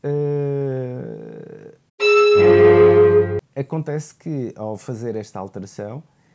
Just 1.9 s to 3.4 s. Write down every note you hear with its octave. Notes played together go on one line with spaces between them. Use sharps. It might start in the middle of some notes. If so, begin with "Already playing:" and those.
G#4 E6
G2 F3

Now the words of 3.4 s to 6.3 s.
acontece que ao fazer esta alteração,